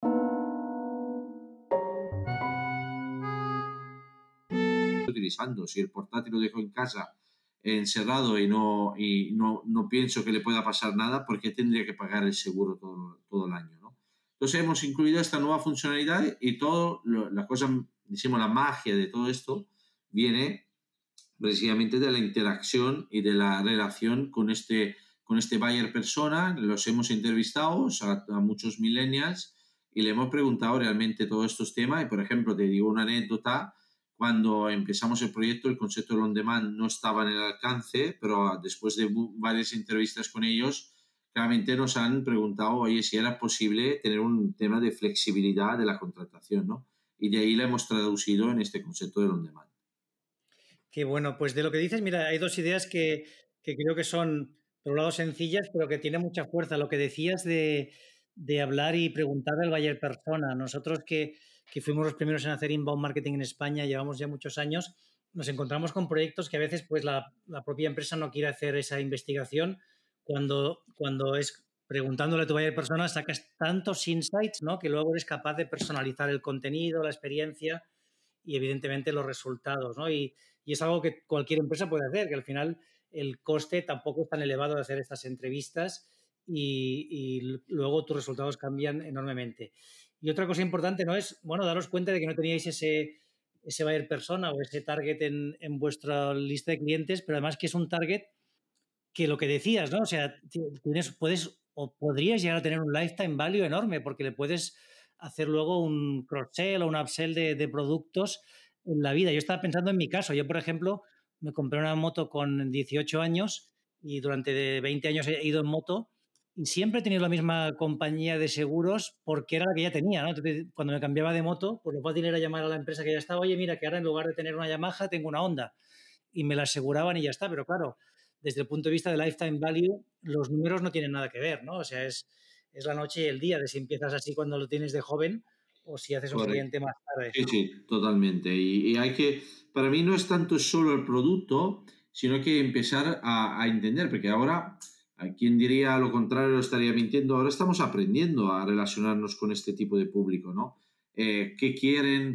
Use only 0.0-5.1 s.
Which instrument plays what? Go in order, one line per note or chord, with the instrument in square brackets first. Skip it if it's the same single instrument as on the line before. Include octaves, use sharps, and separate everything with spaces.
[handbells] A#3 B3 D4 D#4 B4
[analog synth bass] G3 [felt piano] C#5 A#5
[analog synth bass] G2
[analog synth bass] B2 [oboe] F#5
[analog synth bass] C3 [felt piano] B5
[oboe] G#4
[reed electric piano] F#3 B3 [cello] A4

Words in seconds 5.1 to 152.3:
utilizando? Si el portátil lo dejo en casa encerrado y no, y no, no pienso que le pueda pasar nada, ¿por qué tendría que pagar el seguro todo, todo el año? Entonces hemos incluido esta nueva funcionalidad y todo, la cosa decimos, la magia de todo esto viene precisamente de la interacción y de la relación con este, con este buyer persona. Los hemos entrevistado a, muchos millennials y le hemos preguntado realmente todos estos temas. Y, por ejemplo, te digo una anécdota. Cuando empezamos el proyecto, el concepto de on demand no estaba en el alcance, pero después de varias entrevistas con ellos, claramente nos han preguntado, oye, si era posible tener un tema de flexibilidad de la contratación, ¿no? y de ahí la hemos traducido en este concepto de on demand. Qué bueno, pues de lo que dices, mira, hay dos ideas que, creo que son, por un lado, sencillas, pero que tienen mucha fuerza. Lo que decías de, hablar y preguntar al buyer persona. Nosotros que, fuimos los primeros en hacer inbound marketing en España, llevamos ya muchos años, nos encontramos con proyectos que a veces pues la propia empresa no quiere hacer esa investigación cuando, cuando es preguntándole a tu buyer persona sacas tantos insights, ¿no? Que luego eres capaz de personalizar el contenido, la experiencia y evidentemente los resultados, ¿no? Y, es algo que cualquier empresa puede hacer, que al final el coste tampoco es tan elevado de hacer estas entrevistas y, luego tus resultados cambian enormemente. Y otra cosa importante, ¿no? Es, bueno, daros cuenta de que no teníais ese, ese buyer persona o ese target en, en vuestra lista de clientes, pero además que es un target que lo que decías, ¿no? O sea, tienes, puedes o podrías llegar a tener un lifetime value enorme porque le puedes hacer luego un cross-sell o un upsell de, productos en la vida. Yo estaba pensando en mi caso. Yo, por ejemplo, me compré una moto con 18 años y durante 20 años he ido en moto y siempre he tenido la misma compañía de seguros porque era la que ya tenía. ¿no? cuando me cambiaba de moto, pues lo fácil era llamar a la empresa que ya estaba, oye, mira, que ahora en lugar de tener una Yamaha tengo una Honda. Y me la aseguraban y ya está. Pero claro, desde el punto de vista de lifetime value, los números no tienen nada que ver, ¿no? O sea, es, es la noche y el día de si empiezas así cuando lo tienes de joven o si haces un cliente más tarde. Sí, sí, totalmente. Y, hay que, para mí no es tanto solo el producto, sino que empezar a, entender, porque ahora quien diría lo contrario estaría mintiendo. Ahora estamos aprendiendo a relacionarnos con este tipo de público, ¿no? Eh, ¿Qué quieren?